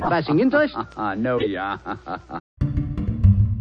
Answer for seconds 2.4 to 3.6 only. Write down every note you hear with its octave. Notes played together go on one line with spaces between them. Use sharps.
D3
D3
G2
A2
G2
A2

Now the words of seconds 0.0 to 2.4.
the passing interest? Ah, no, yeah.